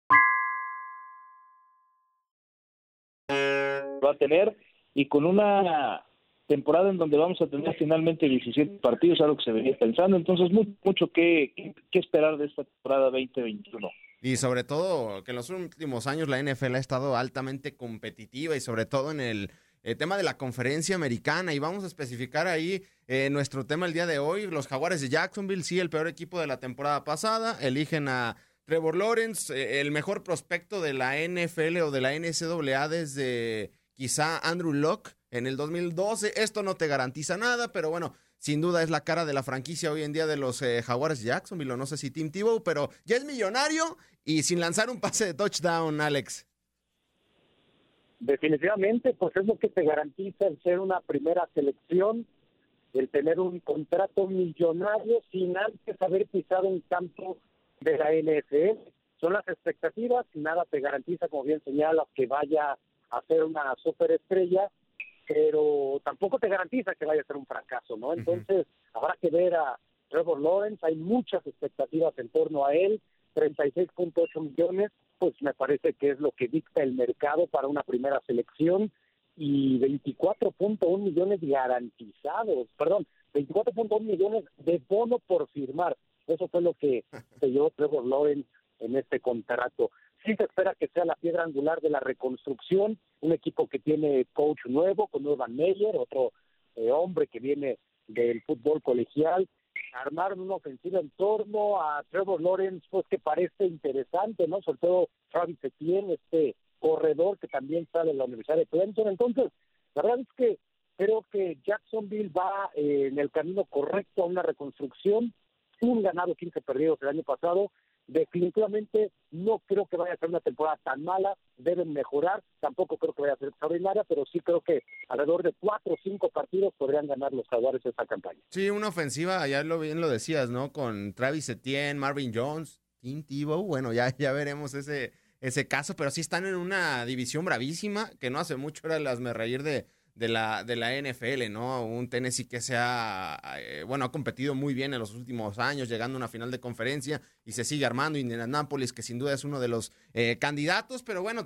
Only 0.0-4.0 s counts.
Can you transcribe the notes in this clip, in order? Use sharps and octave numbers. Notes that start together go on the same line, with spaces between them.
C6 D6 G#6 B6 C7
C#3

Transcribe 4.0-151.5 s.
va a tener. Y con una temporada en donde vamos a tener finalmente 17 partidos, algo que se venía pensando. Entonces, mucho, mucho que, que, esperar de esta temporada 2021. Y sobre todo que en los últimos años la NFL ha estado altamente competitiva y sobre todo en el el tema de la conferencia americana y vamos a especificar ahí eh, nuestro tema el día de hoy. Los Jaguares de Jacksonville, sí, el peor equipo de la temporada pasada, eligen a Trevor Lawrence, eh, el mejor prospecto de la NFL o de la NCAA desde quizá Andrew Locke en el 2012. Esto no te garantiza nada, pero bueno, sin duda es la cara de la franquicia hoy en día de los eh, Jaguares Jacksonville, no sé si Tim Tebow, pero ya es millonario y sin lanzar un pase de touchdown, Alex. Definitivamente, pues es lo que te garantiza el ser una primera selección, el tener un contrato millonario sin antes haber pisado un campo de la NFL. Son las expectativas, nada te garantiza, como bien señalas, que vaya a ser una superestrella, pero tampoco te garantiza que vaya a ser un fracaso, ¿no? Entonces, habrá que ver a Trevor Lawrence, hay muchas expectativas en torno a él, 36.8 millones, pues me parece que es lo que dicta el mercado para una primera selección y 24.1 millones garantizados, perdón, 24.1 millones de bono por firmar. Eso fue lo que se llevó Trevor Lawrence en este contrato. Sí se espera que sea la piedra angular de la reconstrucción, un equipo que tiene coach nuevo, con Urban Meyer, otro eh, hombre que viene del fútbol colegial, armaron una ofensiva en torno a Trevor Lawrence, pues que parece interesante, ¿no? Sobre todo Travis Etienne, este corredor que también sale de la Universidad de Clemson. Entonces, la verdad es que creo que Jacksonville va eh, en el camino correcto a una reconstrucción. Un ganado, 15 perdidos el año pasado definitivamente no creo que vaya a ser una temporada tan mala, deben mejorar, tampoco creo que vaya a ser extraordinaria, pero sí creo que alrededor de cuatro o cinco partidos podrían ganar los jugadores esa campaña. Sí, una ofensiva, ya lo bien lo decías, ¿no? Con Travis Etienne, Marvin Jones, Tim Tebow, bueno, ya, ya veremos ese, ese caso, pero sí están en una división bravísima, que no hace mucho era las me reír de de la, de la NFL, ¿no? Un Tennessee que se ha, eh, bueno, ha competido muy bien en los últimos años, llegando a una final de conferencia y se sigue armando. Indianapolis, que sin duda es uno de los eh, candidatos, pero bueno,